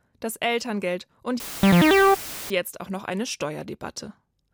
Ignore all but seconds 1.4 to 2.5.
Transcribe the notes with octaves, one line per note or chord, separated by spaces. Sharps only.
G3
F3
D#4
G4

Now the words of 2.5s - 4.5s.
jetzt auch noch eine Steuerdebatte.